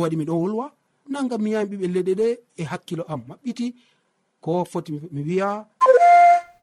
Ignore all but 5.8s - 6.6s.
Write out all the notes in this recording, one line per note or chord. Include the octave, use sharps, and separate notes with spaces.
C6
C5
B4
F5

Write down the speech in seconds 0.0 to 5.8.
waɗi miɗon wolwa. Na ngam mi yami ɓiɓɓe leɗɗe ɗe e hakkilo am maɓɓiti. Ko foti mi wiya